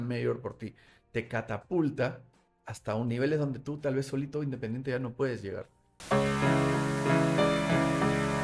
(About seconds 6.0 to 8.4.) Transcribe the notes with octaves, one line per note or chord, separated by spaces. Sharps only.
C#2 C#5
C#3 E3
C#2
C#3 E3
C#2 D5
C#3 E3
C#2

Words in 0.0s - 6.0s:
mayor por ti. Te catapulta hasta un niveles donde tú tal vez solito independiente ya no puedes llegar.